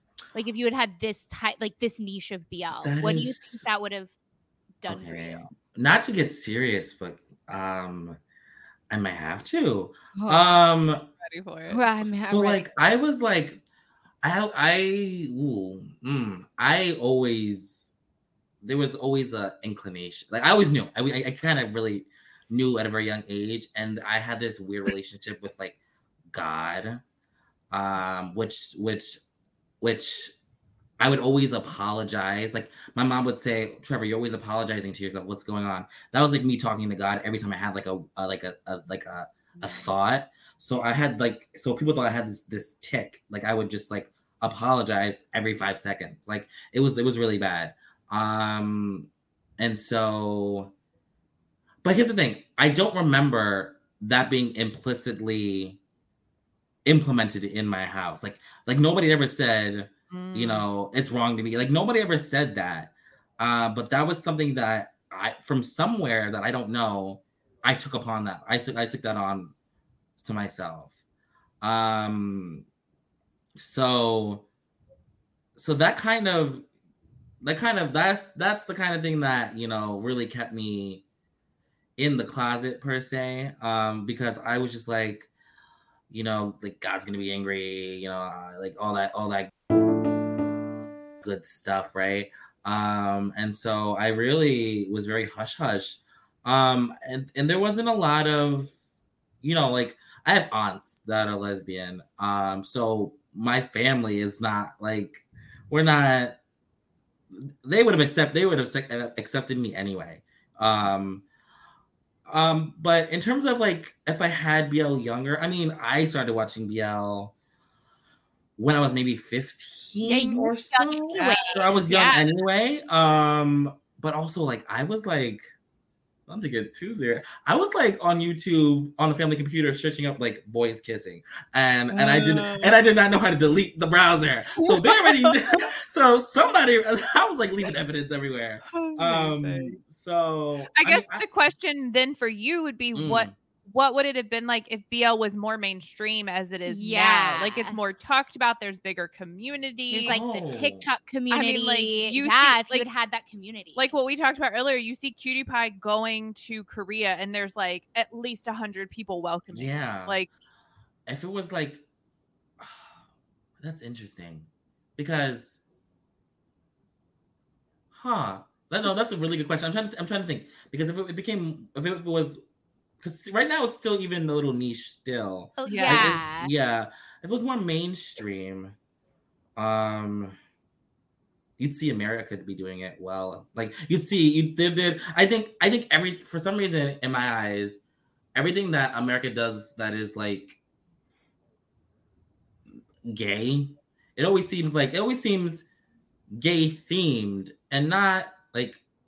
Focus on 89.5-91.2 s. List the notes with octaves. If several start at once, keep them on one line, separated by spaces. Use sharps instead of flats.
A2 F3 A3 E4
E4
D4
D4
D4